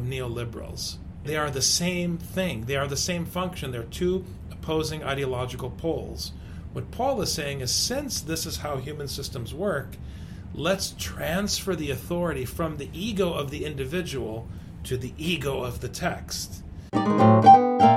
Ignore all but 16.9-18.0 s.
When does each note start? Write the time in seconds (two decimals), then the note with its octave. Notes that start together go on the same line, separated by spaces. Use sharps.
16.93 G3 D#4 D5
17.05 D#3 G#3
17.18 A2 F#3 G4 C5
17.42 D2 B4 G5
17.54 B3
17.80 A#2 A#3 E5 F5 G5